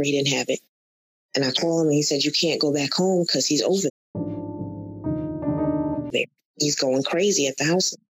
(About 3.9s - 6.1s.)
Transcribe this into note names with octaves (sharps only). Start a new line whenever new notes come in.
A1 G#2 F3 D4
A1 G#2 F3
F1 D#2 D3 F3 D#4
D4
F1 D#2 D3 F3 D#4
D#4
D4
B2 D4